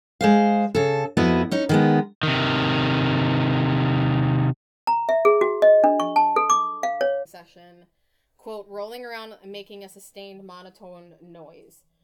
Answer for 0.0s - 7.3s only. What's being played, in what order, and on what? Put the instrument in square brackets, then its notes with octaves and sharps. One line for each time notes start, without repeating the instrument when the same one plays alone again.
[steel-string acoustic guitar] G#3 C5 F5
C#3 A4
F2 B3 E4 F#4 D#5
C#4 D#4
D#3 G#3 B3
[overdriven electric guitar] C3 D#3
[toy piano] A#5
E5
G#4
F#4
D#5
D4
C#6
A5
A4
D6
F5
C#5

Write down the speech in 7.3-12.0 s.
session, quote, rolling around and making a sustained monotone noise.